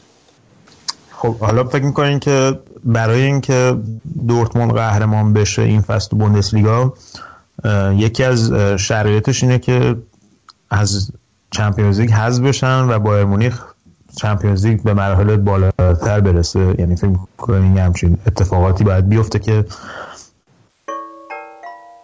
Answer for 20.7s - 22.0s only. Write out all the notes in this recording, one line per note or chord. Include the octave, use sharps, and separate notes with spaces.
E4 A4 C#5 D5 C#6
A#4 B4 D5 G5 A5 A#5
F5 B5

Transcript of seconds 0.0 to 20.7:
خب حالا فکر می‌کنین که برای اینکه دورتموند قهرمان بشه این فصل بوندسلیگا یکی از شرایطش اینه که از چمپیونز لیگ حذف بشن و بایر مونیخ چمپیونز لیگ به مراحل بالاتر برسه. یعنی فکر می‌کنین یه همچین اتفاقاتی باید بیفته که